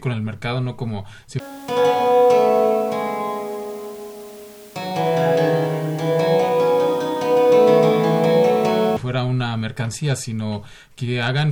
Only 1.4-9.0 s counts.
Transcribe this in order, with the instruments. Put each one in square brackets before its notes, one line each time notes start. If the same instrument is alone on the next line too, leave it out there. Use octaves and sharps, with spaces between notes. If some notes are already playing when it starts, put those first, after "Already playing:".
Already playing: [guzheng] C#4
B3
C#4
B3
A3
G#3
F#3
E3
C#3
D#3
E3
F#3
B3
C#4
D#4
D#4
B3
B3
A3
D#3
E3
E3
F#3
A3
F#3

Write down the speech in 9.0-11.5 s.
fuera una mercancía, sino que hagan